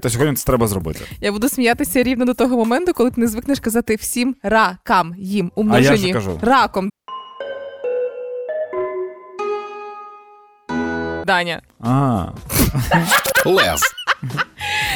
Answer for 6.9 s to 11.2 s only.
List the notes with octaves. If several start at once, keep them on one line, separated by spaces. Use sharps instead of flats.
C6
C#5
B4
D#5
F#4
G#4
E2 B4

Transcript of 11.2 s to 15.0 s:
Даня. А, Лев.